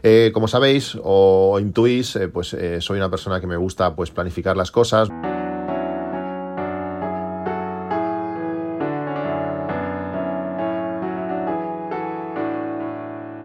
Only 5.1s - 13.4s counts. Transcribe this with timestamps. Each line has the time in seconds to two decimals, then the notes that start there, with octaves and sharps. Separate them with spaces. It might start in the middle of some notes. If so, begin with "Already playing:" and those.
Already playing: E2
5.23 F#3 D4 F#4
5.68 F#3 C#4 E4
6.13 F#3 C#4
6.57 F#2 D4 F#4
7.01 F#3 E4 G#4
7.46 F#3 F#4 A4
7.91 A2 E4 G#4
8.36 E3
8.80 D3 D4 F#4
9.07 C#4
9.16 D4
9.24 F#2 C#4 E4
9.69 F#2 B3 D4
10.13 F#2 C#4 E4
10.58 A2 C#4 E4
11.02 F#3 F#4
11.16 E4
11.29 D4 F#4
11.47 E3 E4 G#4
11.91 E3 F#4 A4
12.36 A2 D4 F#4
12.80 A2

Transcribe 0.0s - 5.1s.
como sabéis o intuís, pues soy una persona que me gusta pues planificar las cosas,